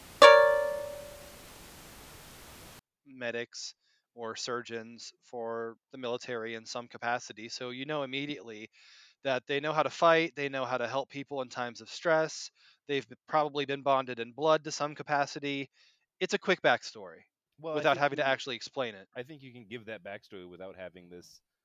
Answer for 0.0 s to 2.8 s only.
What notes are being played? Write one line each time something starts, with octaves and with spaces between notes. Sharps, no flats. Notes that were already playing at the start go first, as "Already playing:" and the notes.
A#4 C#5 D5